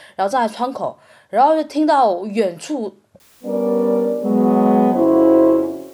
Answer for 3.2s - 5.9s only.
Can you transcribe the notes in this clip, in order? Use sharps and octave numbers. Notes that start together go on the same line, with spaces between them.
G3 B3 C#4 D4 A#4 D5
F#3 G#3 B3
F2 C#3 C#4 E4 F#4 C5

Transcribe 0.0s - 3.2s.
然后站在窗口，然后就听到远处